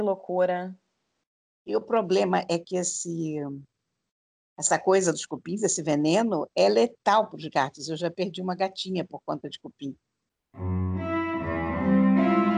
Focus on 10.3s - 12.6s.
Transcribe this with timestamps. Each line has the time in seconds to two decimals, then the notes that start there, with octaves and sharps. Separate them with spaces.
10.55 F#2
10.98 E4
11.38 E2 E3
11.74 G3 C4
12.15 G#3 E4 F4